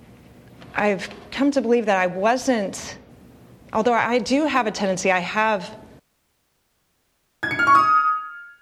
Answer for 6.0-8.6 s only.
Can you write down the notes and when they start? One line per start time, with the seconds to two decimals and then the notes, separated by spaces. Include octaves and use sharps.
7.43 G#6
7.51 C#7
7.59 F6
7.67 C#6
7.75 D#6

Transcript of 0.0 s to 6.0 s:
I've come to believe that I wasn't, although I do have a tendency, I have